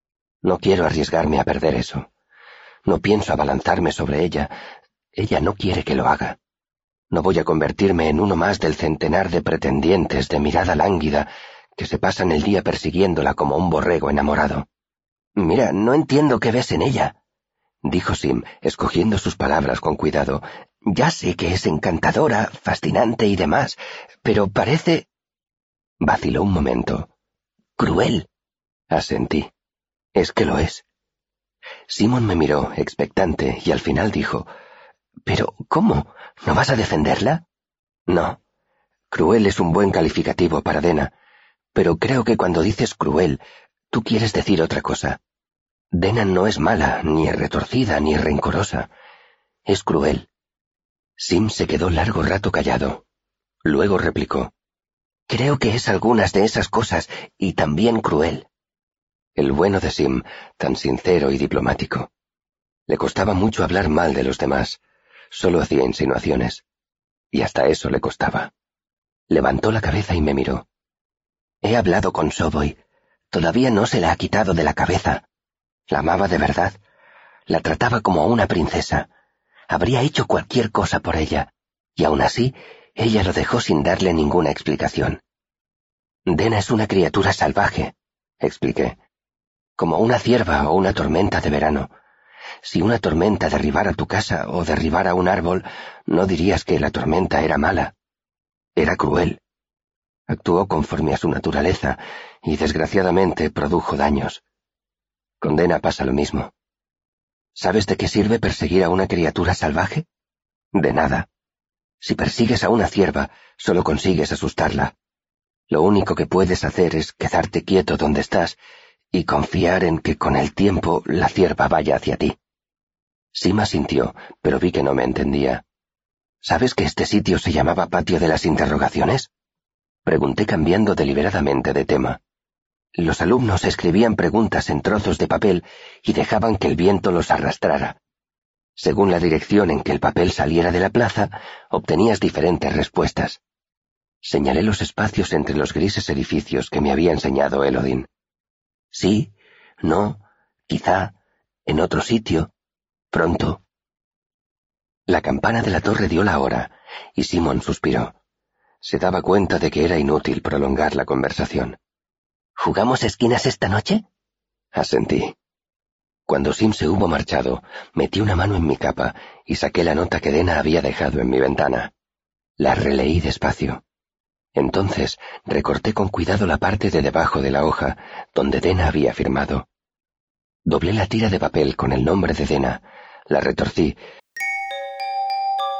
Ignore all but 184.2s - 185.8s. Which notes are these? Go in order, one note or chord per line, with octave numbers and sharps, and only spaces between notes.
A#6
G5 C#7
C#5
G5
G5
C#5 D6